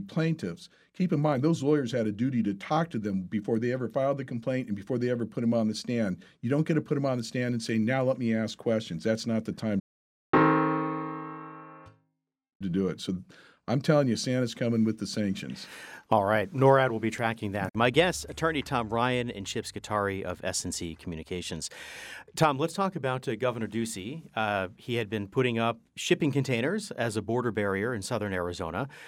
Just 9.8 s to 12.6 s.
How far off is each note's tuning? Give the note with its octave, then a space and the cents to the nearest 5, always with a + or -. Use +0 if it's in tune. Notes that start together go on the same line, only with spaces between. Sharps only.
D#3 +20 C4 +25 A4 +0